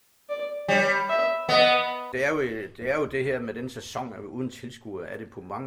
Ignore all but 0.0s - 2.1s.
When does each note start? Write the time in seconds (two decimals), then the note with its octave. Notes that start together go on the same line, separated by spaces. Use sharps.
0.29 D5
0.68 G3 C#5
1.09 E5
1.49 B3 D#5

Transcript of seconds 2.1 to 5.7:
Det er, jo, det er jo det her med den sæson, at uden tilskuere er det på mange